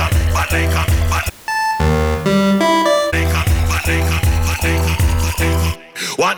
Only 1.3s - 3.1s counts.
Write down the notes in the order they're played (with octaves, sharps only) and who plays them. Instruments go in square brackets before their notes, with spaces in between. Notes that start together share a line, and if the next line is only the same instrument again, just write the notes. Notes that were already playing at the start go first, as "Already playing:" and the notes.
[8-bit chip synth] A5
D#2
G3
E4
D5